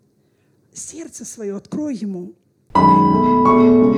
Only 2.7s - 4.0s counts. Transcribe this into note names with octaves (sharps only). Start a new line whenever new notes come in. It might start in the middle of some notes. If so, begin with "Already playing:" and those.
F#2 D#3 G#3 B5
B2 A3
E2 B2 A3 C#6
C#3 G#3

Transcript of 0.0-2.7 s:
Сердце свое открой ему.